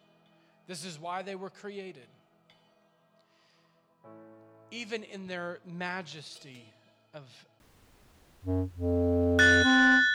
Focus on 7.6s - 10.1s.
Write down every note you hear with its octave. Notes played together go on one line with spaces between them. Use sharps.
F#2
F2
F#6 A6
C4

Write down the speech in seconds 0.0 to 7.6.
This is why they were created. Even in their majesty of